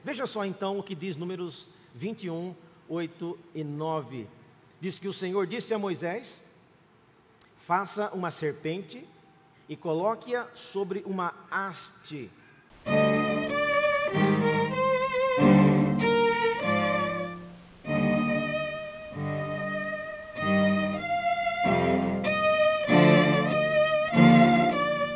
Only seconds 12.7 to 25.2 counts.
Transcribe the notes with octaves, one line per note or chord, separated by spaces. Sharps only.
D2 D3 G3 D#5
D5
G#2 D#3 G3 G4
A#4
C5
D#2 D3 G3
A#4
G#2 F3 D5
D#2 D3 G3 D#5
G2 D3 G3 D#5
G2 D#3 G3 D#5
F5
F2 C3 G3
D#5
D2 D3 F3 D5
D#5
D#2 D3 F3 F5
D5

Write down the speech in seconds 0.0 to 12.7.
Veja só então o que diz Números 21, 8 e 9. Diz que o Senhor disse a Moisés: Faça uma serpente e coloque-a sobre uma haste.